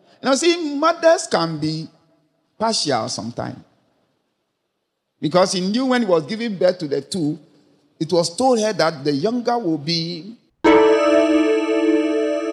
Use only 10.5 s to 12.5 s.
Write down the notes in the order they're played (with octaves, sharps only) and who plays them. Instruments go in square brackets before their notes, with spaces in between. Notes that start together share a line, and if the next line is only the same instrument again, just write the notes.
[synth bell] D#4 E4 A4 D5 E5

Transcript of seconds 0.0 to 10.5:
Know, see, mothers can be partial sometimes. Because he knew when he was giving birth to the two, it was told her that the younger will be.